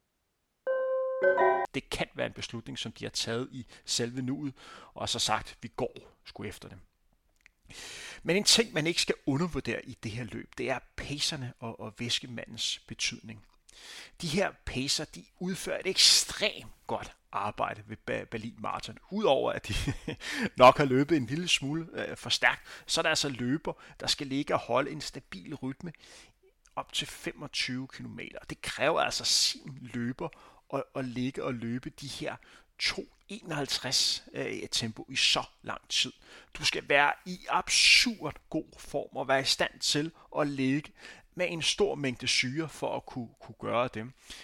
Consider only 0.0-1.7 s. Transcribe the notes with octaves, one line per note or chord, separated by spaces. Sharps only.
C5
F#4 C#5
F#4 E5 F5 G5 B5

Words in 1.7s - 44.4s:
Det kan være en beslutning, som de har taget i selve nuet, og så sagt, vi går sgu efter dem. Men en ting, man ikke skal undervurdere i det her løb, det er pacerne og, og væskemandens betydning. De her pacer, de udfører et ekstremt godt arbejde ved Berlin Marathon. Udover at de nok har løbet en lille smule øh, for stærkt, så er der altså løber, der skal ligge og holde en stabil rytme op til 25 km. Det kræver altså sin løber at, at ligge og løbe de her 2.51 øh, tempo i så lang tid. Du skal være i absurd god form og være i stand til at ligge med en stor mængde syre for at kunne, kunne gøre det.